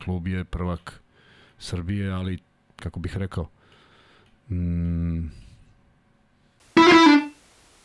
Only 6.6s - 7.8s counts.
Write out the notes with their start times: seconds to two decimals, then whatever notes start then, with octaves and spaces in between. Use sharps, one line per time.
6.77 E4
6.87 F4
6.92 E4
7.06 D4